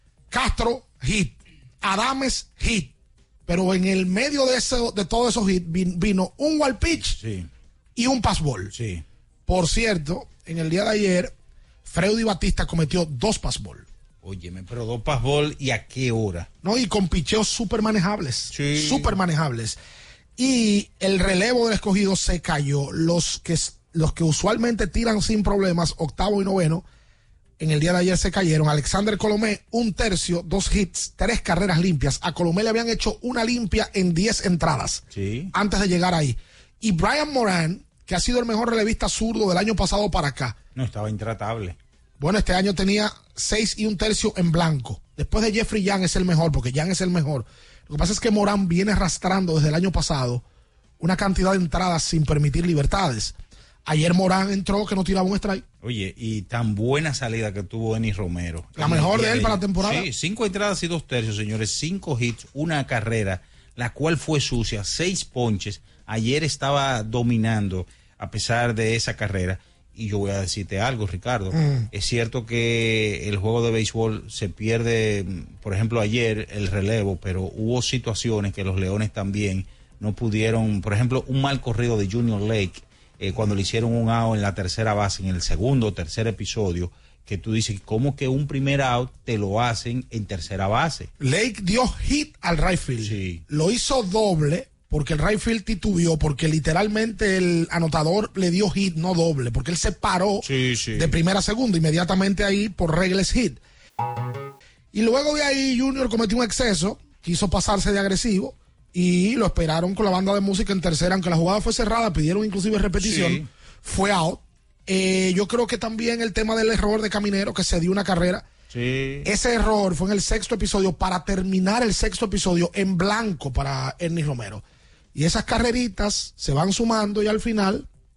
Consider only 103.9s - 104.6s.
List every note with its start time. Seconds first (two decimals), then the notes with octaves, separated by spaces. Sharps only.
103.99 B2 G#5 A#5
104.16 B2
104.34 C#3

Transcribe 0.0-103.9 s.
Castro, hit. Adames, hit. Pero en el medio de, eso, de todos esos hits vin- vino un wall pitch Sí. y un pass ball. Sí. Por cierto, en el día de ayer, Freddy Batista cometió dos pass ball. Óyeme, pero dos passball y a qué hora. ¿no? Y con picheos súper manejables. Sí. Súper manejables. Y el relevo del escogido se cayó. Los que los que usualmente tiran sin problemas, octavo y noveno, en el día de ayer se cayeron. Alexander Colomé, un tercio, dos hits, tres carreras limpias. A Colomé le habían hecho una limpia en 10 entradas Sí. antes de llegar ahí. Y Brian Moran, que ha sido el mejor relevista zurdo del año pasado para acá. No, estaba intratable. Bueno, este año tenía seis y un tercio en blanco. Después de Jeffrey Young es el mejor, porque Young es el mejor. Lo que pasa es que Morán viene arrastrando desde el año pasado una cantidad de entradas sin permitir libertades. Ayer Morán entró que no tiraba un strike. Oye, y tan buena salida que tuvo Denis Romero. La mejor de él para la temporada. Sí, cinco entradas y dos tercios, señores. Cinco hits, una carrera, la cual fue sucia, seis ponches. Ayer estaba dominando a pesar de esa carrera. Y yo voy a decirte algo, Ricardo. Mm. Es cierto que el juego de béisbol se pierde, por ejemplo, ayer el relevo, pero hubo situaciones que los Leones también no pudieron, por ejemplo, un mal corrido de Junior Lake, eh, cuando le hicieron un out en la tercera base, en el segundo o tercer episodio, que tú dices, ¿cómo que un primer out te lo hacen en tercera base? Lake dio hit al right field. Lo hizo doble porque el right field titubeó, porque literalmente el anotador le dio hit, no doble, porque él se paró de primera a segunda, inmediatamente ahí por regles hit.